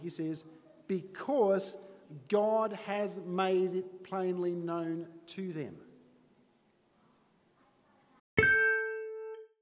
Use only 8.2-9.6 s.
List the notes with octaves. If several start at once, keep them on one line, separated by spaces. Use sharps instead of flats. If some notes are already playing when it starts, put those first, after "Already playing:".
A4 G6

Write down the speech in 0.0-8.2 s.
He says, because God has made it plainly known to them.